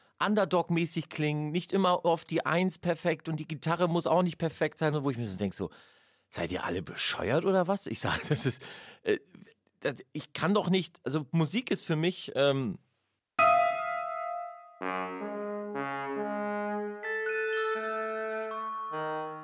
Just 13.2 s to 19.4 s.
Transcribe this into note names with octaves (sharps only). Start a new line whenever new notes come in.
E5 F5 D#6 D#7
F#2
G#3
C#3
G#3
A4 A6 B6
F#6 D#7
E6 G7
A3
C#6
D#3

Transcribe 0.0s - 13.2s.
Underdog-mäßig klingen, nicht immer auf die Eins perfekt und die Gitarre muss auch nicht perfekt sein. Wo ich mir so denke, so, seid ihr alle bescheuert oder was? Ich sage, das ist, äh, das, ich kann doch nicht, also Musik ist für mich, ähm,